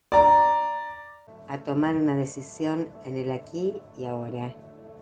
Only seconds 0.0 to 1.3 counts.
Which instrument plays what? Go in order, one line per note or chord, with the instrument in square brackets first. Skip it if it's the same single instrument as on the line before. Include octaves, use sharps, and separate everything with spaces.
[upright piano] D5 A#5